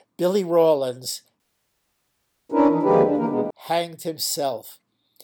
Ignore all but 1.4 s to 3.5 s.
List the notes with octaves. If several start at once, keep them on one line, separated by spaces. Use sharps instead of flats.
C#4 D4 E4 A#4 B4
E3 D#4
D#2 D3 F3 G#3 G4 B4
D4
E3 A#3 A#4
B2 G#3 B3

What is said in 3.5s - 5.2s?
hanged himself.